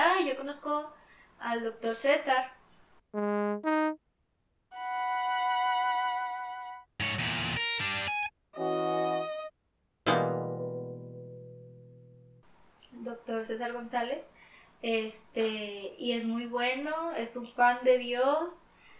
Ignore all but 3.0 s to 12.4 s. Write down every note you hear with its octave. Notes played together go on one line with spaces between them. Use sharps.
G#3
D#4
F#5 B5
G#2 C#5
E2 A#2
A#4
G3 D4
G#5
E3 C#4 F#4 D#5
B2 E3 G3 G#3 A#3 B3